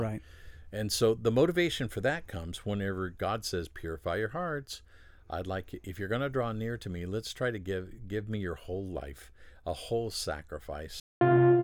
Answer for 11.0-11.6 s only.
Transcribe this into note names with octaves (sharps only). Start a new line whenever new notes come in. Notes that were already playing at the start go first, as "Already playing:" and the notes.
C3 F4